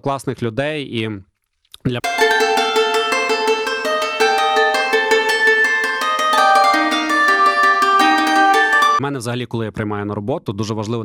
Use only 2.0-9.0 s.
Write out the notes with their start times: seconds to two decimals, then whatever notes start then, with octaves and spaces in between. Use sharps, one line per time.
2.04 C5 F5
2.18 A4 A5
2.31 G5
2.40 A4
2.57 A4 F5
2.76 A4
2.94 A4
3.12 C5
3.29 A4
3.47 A4
3.67 C5
3.85 D#5
4.02 A4
4.20 A4 G5
4.38 D#5
4.56 A4
4.74 C5
4.93 A4
5.11 A4
5.29 A4 A5
5.47 A4
5.64 C5
5.84 C5
6.01 D#5
6.19 D#5
6.33 A5
6.38 D5 G5
6.55 D5
6.64 F5
6.74 D#4
6.91 D#4 F5
7.09 D5
7.28 G4
7.46 D5
7.63 G4
7.82 G4
7.99 D#4 G5
8.18 D#4
8.27 G5
8.36 G4
8.54 A4 A5
8.73 D5
8.82 D6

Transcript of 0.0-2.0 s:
класних людей і. Для